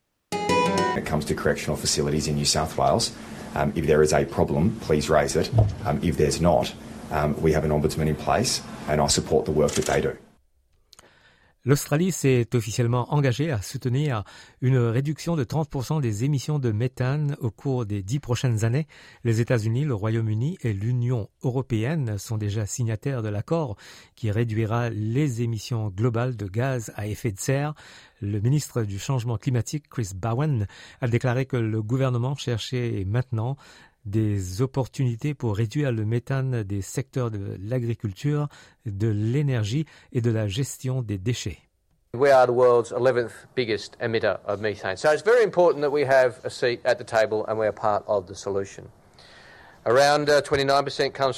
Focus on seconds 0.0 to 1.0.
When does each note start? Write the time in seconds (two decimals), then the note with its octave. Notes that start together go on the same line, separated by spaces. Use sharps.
0.32 G#4
0.49 B4
0.66 G3
0.78 F#4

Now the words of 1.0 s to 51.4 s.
it comes to correctional facilities in New South Wales. Um, if there is a problem, please raise it. Um, if there's not, um, we have an ombudsman in place, and I support the work that they do. L'Australie s'est officiellement engagée à soutenir une réduction de 30% des émissions de méthane au cours des dix prochaines années. Les États-Unis, le Royaume-Uni et l'Union européenne sont déjà signataires de l'accord qui réduira les émissions globales de gaz à effet de serre. Le ministre du Changement climatique, Chris Bowen, a déclaré que le gouvernement cherchait maintenant des opportunités pour réduire le méthane des secteurs de l'agriculture, de l'énergie et de la gestion des déchets. We are the world's 11th biggest emitter of methane. So it's very important that we have a seat at the table and we are part of the solution. Around uh, 29% comes